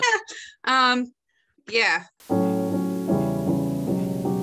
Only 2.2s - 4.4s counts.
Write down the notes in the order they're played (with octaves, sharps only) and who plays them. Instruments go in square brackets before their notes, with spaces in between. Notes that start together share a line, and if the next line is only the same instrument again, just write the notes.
[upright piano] A2 F#3 C#4
A2 F#3 C#4
E2 C#3 G3 C#4 E4
E2 C#3 G3 C#4 E4
C#2 B2 F#3 C#4 G4
B2 F#3 C#4 G4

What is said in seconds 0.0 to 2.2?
um, yeah.